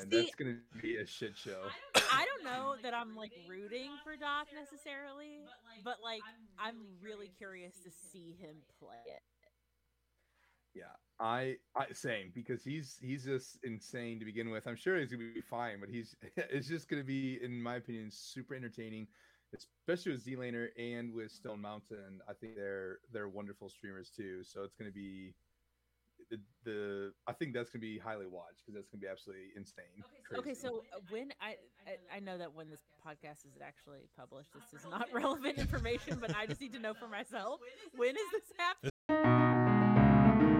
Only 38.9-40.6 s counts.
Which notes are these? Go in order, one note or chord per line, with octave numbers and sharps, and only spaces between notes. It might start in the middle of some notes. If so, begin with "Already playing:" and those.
D#4
B2
D#4
B2
G#3
G#3
C#2
B2
A3
D#3